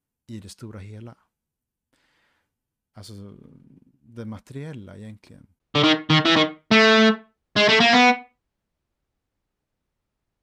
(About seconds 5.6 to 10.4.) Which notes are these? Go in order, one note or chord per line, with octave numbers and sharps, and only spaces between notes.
D3
D#3
D#3
E3
D#3
A3
G#3
A3
A#3
B3